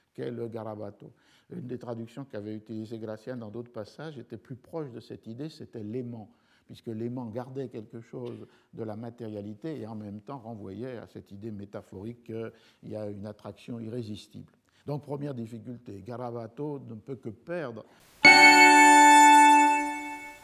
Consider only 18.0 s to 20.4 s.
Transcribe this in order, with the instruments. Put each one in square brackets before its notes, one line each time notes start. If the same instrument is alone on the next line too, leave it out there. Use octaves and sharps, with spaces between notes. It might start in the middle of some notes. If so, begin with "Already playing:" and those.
[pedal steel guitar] D4 F#4 G5 [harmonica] A5 [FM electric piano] C#7